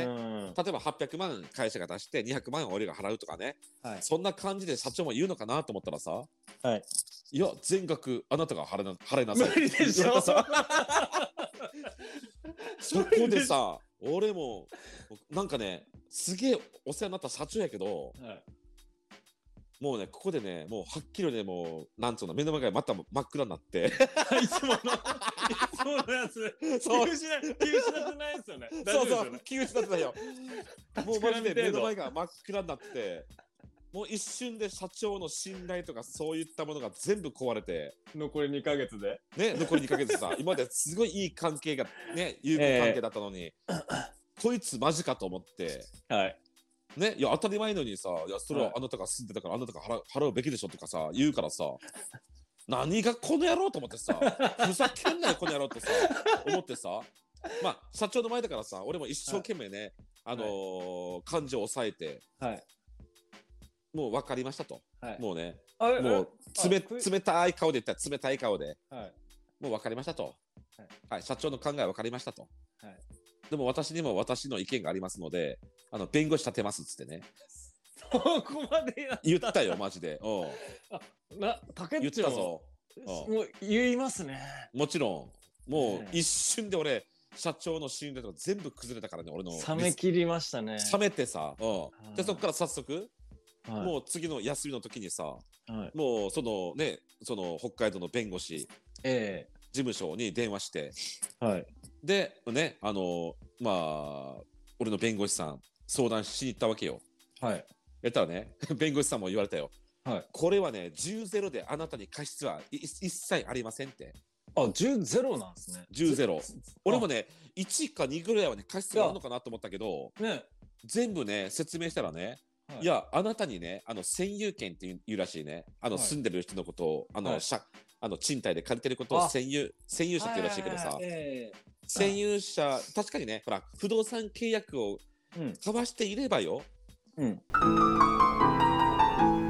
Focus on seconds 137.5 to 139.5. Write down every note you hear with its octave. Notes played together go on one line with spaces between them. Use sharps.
E6
A2 E3 D#6
D#6
D6
D6
C#6
C6
E2 C3 E3 B5
A#5
A#5
A5
A2 E3 G#5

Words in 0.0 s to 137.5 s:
うん。例えば800万会社が出して200万円俺が払うとかね、はい。そんな感じで社長も言うのかなと思ったらさ、はい。いや、全額あなたが払いな払いなさい。無理でしょ。そこでさ、俺もなんかね、すげえお世話になった社長やけど、はい。もうねここでねもうはっきりねもうなんつうの目の前がまた真っ暗になって。いつもの、いつものやつ。そう。気失ってないですよね。大そう。そう気失ってたよ。もうマジで目の前が真っ暗になってもう一瞬で社長の信頼とかそういったものが全部壊れて。残り2ヶ月で。ね残り2ヶ月さ。今まですごいいい関係がね友好関係だったのに、こいつマジかと思って。はい。ねいや当たり前のにさいやそれははい。あなたが住んでたからあなたが払う払うべきでしょとかさ言うからさ何がこの野郎と思ってさふざけんなよこの野郎ってさ思ってさ。まあ社長の前だからさ俺も一生懸命ね、あのー感情を抑えて。はい。もう分かりましたと、はい。もうねもうつめあく冷たい顔で言ったら冷たい顔で。はい。もう分かりましたと、はい。はい、社長の考え分かりましたと、はい。でも私にも私の意見がありますのであの弁護士立てますっつってね。そこまでや言ったよマジで。う。んな、竹言っ内たぞ。もう。言いますね。もちろん。もうね一瞬で俺社長の信頼とか全部崩れたからね俺の。冷め切りましたね。冷めてさ、う。ん、でいそこから早速、はい、もう次の休みの時にさはい。もうそのねその北海道の弁護士え事務所に電話してえはい。でねあのまあ俺の弁護士さん相談しに行ったわけよはい。やったらね 弁護士さんも言われたよはい。これはね10ゼロであなたに過失はい一切ありませんって あ、10ゼロなんですね。10ゼロ 俺もね 1か2ぐらいはね過失があるのかなと思ったけどね。全部ね説明したらね、はい。い、やあなたにねあの占有権っていうらしいね。あの、はい。住んでる人のことをあの、はい。しゃあの賃貸で借りてることをあ。占有占有者っていうらしいけどさ、え占有者確かにねほら不動産契約を。交わしていればよ。うん。